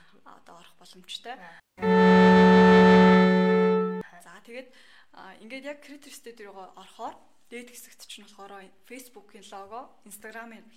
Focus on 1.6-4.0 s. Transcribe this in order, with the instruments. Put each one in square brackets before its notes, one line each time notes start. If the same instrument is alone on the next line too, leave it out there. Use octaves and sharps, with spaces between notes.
[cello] F#3 A4